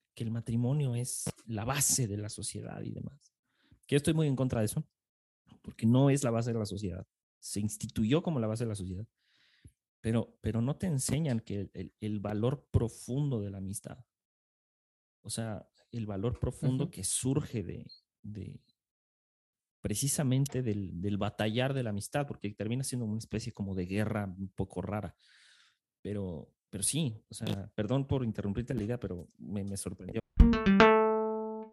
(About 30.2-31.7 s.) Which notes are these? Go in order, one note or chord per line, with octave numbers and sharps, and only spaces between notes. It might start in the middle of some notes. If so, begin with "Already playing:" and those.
A#3
A3
G3
A3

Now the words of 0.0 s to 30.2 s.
que el matrimonio es la base de la sociedad y demás. Que yo estoy muy en contra de eso, porque no es la base de la sociedad. Se instituyó como la base de la sociedad, pero, pero no te enseñan que el, valor profundo de la amistad, o sea, el valor profundo que surge de, precisamente del, batallar de la amistad, porque termina siendo una especie como de guerra un poco rara. Pero, pero sí, o sea, perdón por interrumpirte la idea, pero me, sorprendió.